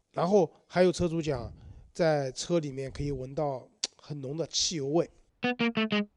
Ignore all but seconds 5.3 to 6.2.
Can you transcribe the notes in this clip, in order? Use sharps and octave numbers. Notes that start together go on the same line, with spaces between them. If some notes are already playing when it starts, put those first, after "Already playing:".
B3
A#3
A3
G#3